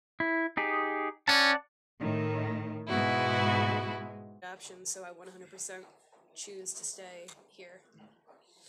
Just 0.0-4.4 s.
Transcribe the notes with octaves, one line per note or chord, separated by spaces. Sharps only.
E4
D#4 G4 G#4
C#4 D5 F#5 A5
A2 D#3
G#2 B2 G#3 B3 E4 F#4